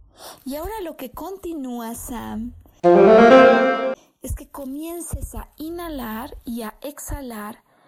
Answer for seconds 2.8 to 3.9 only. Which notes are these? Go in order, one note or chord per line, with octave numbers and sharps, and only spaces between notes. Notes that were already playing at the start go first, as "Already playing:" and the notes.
F3
G3
A3
A#3
C4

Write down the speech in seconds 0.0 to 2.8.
Y ahora lo que continúa, Sam,